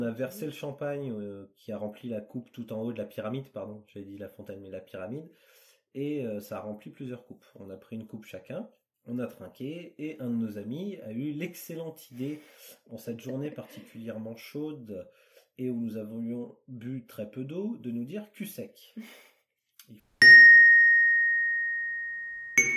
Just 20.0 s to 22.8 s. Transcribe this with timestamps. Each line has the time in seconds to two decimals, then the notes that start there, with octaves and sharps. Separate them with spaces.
20.22 A#6
22.58 C#7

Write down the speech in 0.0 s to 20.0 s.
a versé le champagne euh, qui a rempli la coupe tout en haut de la pyramide, pardon, j'avais dit la fontaine, mais la pyramide. et euh, ça a rempli plusieurs coupes. On a pris une coupe chacun, on a trinqué et un de nos amis a eu l'excellente idée en cette journée particulièrement chaude et où nous avions bu très peu d'eau de nous dire cul sec. Il